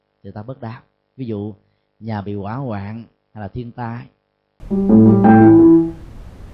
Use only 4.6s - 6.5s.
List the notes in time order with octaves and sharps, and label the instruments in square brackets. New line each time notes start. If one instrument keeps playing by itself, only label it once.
[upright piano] G3
A2
G3
A2 G5
E3
E3